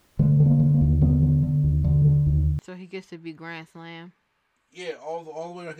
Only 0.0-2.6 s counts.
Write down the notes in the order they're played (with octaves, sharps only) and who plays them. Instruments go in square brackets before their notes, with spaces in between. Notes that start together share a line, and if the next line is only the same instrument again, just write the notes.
[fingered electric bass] D3 A3
D3
A#3
D3
A#3
D#2
D3 B3
D3
D3
D#2
D3
D3
D#2